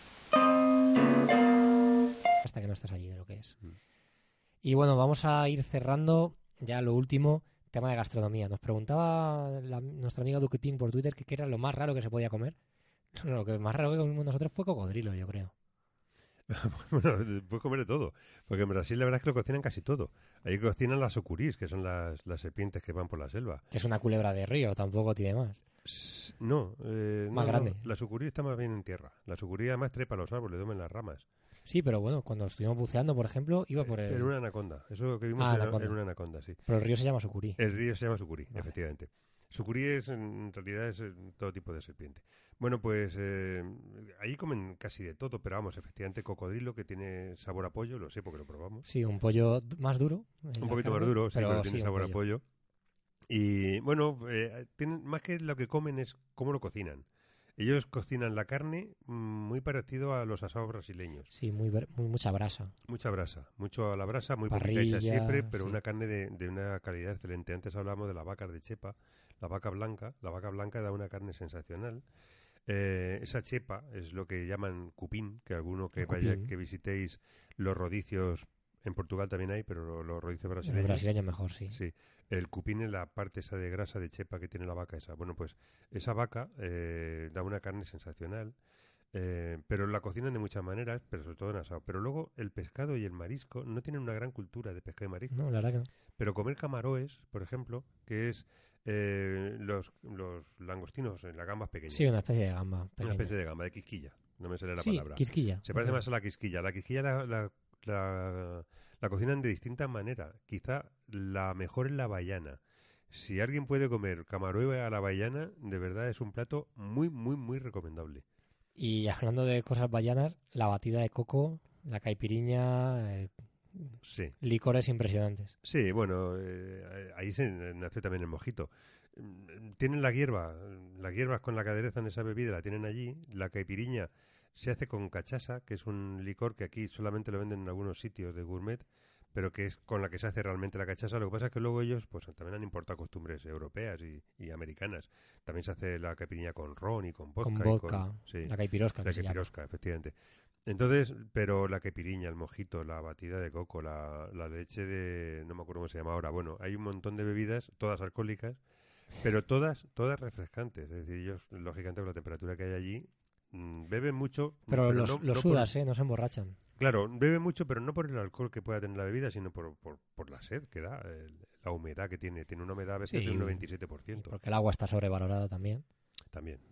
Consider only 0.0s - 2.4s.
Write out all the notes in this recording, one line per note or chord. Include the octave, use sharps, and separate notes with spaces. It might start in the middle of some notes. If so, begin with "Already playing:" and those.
C4 D#5
A#2 C#3 A3 B3
B3 A#4 D5 F5
F5